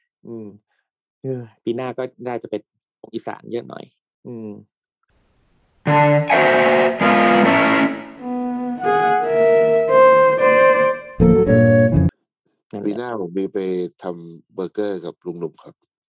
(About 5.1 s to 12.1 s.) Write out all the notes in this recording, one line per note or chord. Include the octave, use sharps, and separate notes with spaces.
D3
F#4 C5 E5 F#5 G#5
G#3 B3 F4
A3 C#4 E4
B3
G#4 F#5
A#4 E5
C5
C5 D5
D1 F3 A#3 A4
F#3
G2 A#2 C#5
F2 C#3 E3